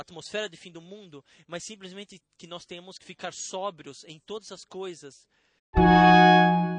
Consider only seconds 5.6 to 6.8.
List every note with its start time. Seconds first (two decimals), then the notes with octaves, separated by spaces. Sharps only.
5.77 F3 D#4 F#4 G#5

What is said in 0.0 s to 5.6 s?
atmosfera de fim do mundo, mas simplesmente que nós temos que ficar sóbrios em todas as coisas